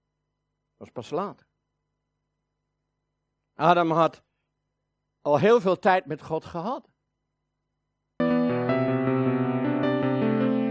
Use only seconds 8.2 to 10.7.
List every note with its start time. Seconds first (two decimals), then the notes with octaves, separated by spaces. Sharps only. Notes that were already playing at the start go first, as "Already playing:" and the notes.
Already playing: E3 B3 D5
8.30 B3
8.49 B2
8.69 C3 E5
8.88 C3
9.07 C3
9.26 B2
9.45 B3
9.64 D4
9.83 C3 D5
10.02 C3
10.22 A3
10.40 C4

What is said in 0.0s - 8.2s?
Dat was pas later. Adam had al heel veel tijd met God gehad.